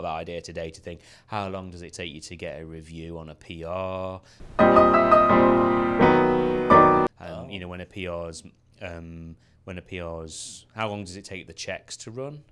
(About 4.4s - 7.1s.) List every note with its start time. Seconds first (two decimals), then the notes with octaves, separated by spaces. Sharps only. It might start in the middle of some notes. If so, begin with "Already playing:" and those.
4.59 A#2 G3 C4 D#5 D#6
4.76 D#5 D#6
4.93 E5 E6
5.11 D#5 D#6
5.29 A#2 G3 C4
5.99 D#3 F#3 B3
6.70 D#3 F#3 B3 D5 D6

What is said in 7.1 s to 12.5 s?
And Oh. you know when a PR's um, when a PR's how long does it take the checks to run?